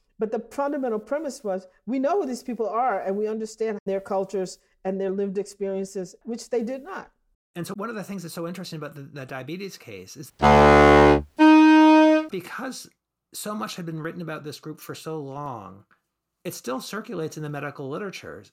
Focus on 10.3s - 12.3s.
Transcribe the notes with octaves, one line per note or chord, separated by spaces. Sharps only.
D2
D#4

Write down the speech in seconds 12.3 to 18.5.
because so much had been written about this group for so long, it still circulates in the medical literature.